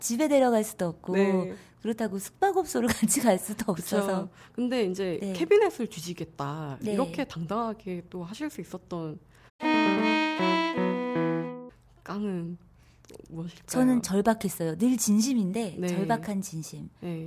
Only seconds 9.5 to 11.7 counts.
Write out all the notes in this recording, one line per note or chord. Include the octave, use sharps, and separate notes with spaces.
B3 D#4
A3
G3
A3 D#4
F#3 E4
F#3 B3
E3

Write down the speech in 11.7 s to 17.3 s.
깡은 무엇일까요? 저는 절박했어요. 늘 진심인데 네. 절박한 진심. 네.